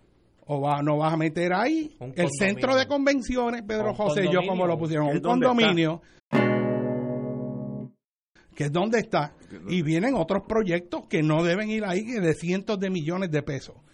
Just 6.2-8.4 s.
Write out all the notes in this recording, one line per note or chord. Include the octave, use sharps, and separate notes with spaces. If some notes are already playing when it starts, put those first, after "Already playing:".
C#2 B2 G#3 D4